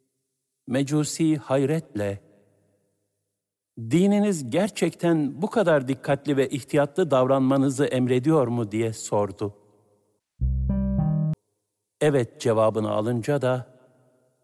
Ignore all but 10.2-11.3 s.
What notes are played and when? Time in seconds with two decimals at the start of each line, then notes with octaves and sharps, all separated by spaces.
10.41 C2
10.69 G3
10.98 D#3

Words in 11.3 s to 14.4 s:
Evet cevabını alınca da,